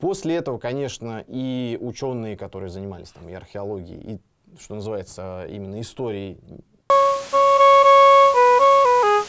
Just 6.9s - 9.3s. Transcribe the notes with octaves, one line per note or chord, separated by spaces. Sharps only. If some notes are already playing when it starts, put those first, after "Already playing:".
Already playing: C#5
C#5
C#5
C#5
B4
C#5
B4
G#4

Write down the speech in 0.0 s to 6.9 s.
После этого, конечно, и ученые, которые занимались там и археологией, и, что называется, именно историей,